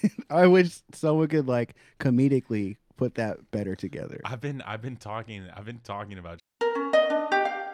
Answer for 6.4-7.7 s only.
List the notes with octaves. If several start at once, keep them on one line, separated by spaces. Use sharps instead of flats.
A#4
C#4
D#5
D4
G4
F5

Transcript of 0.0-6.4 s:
I wish someone could like comedically put that better together. I've been I've been talking I've been talking about